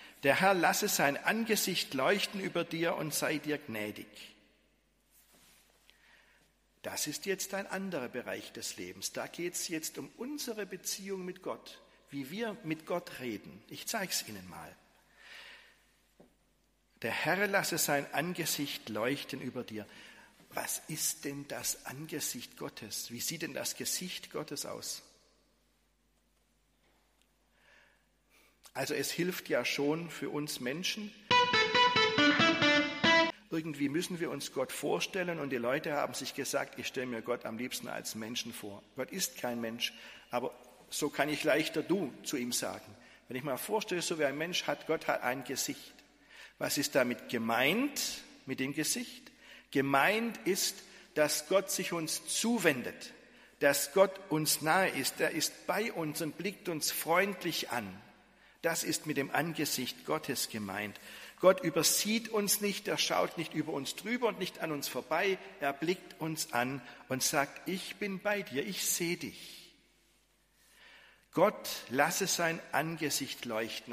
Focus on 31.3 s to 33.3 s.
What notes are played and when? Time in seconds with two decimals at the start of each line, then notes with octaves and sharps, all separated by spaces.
31.31 B4
31.54 A4
31.75 B4
31.97 A4
32.19 D4
32.41 E4
32.62 D4
33.05 E4